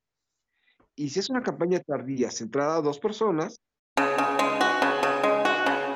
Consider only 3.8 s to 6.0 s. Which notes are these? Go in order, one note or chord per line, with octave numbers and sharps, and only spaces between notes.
C#3
C#3
G#3
F#4
C#3
C#3
G#3
F#4
C#3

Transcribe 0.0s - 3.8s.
Y si es una campaña tardía centrada a dos personas,